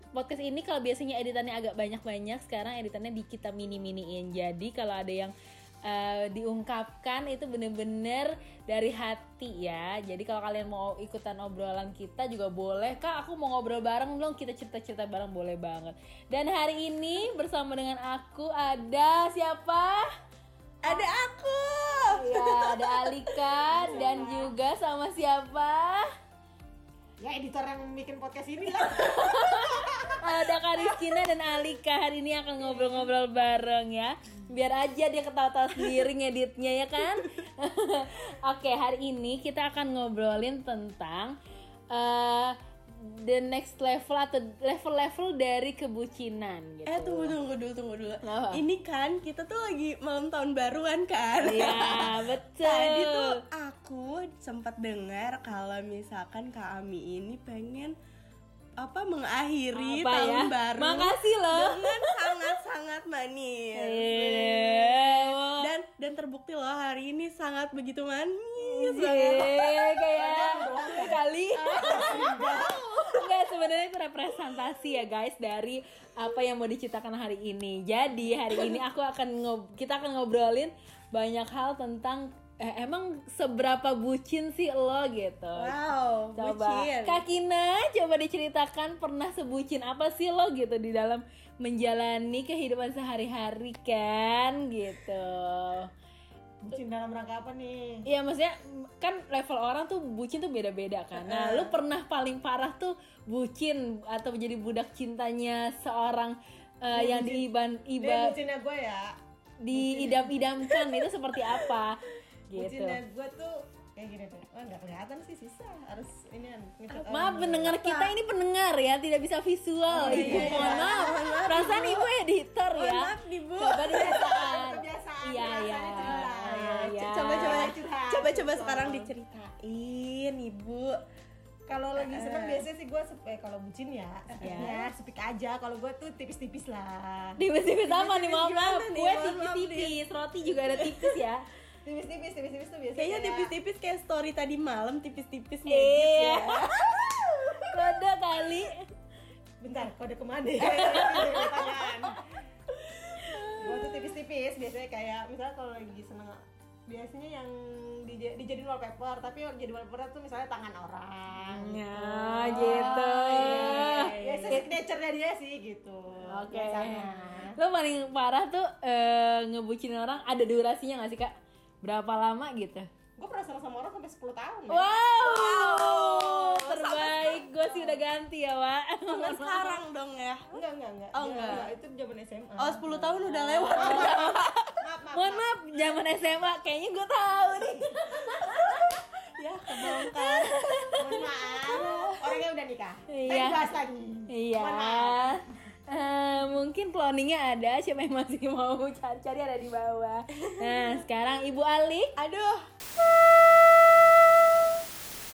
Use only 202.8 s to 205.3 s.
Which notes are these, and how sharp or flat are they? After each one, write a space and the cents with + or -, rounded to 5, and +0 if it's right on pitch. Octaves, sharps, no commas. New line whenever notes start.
E5 +15